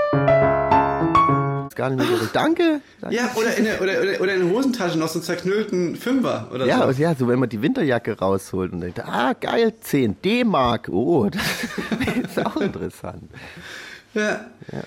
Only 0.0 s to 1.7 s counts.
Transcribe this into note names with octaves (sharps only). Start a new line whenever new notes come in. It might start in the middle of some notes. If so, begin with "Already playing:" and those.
Already playing: D5
C#3
E5
C#2
C#2 A5
E3
C#6
C#3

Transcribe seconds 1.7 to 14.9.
es gar nicht mehr gedacht. Danke. danke. Ja, oder in der, oder, oder, oder in der Hosentasche noch so einen zerknüllten Fünfer oder Ja, so. also ja, so wenn man die Winterjacke rausholt und denkt, ah, geil, 10 D-Mark, oh, das ist auch interessant. Ja.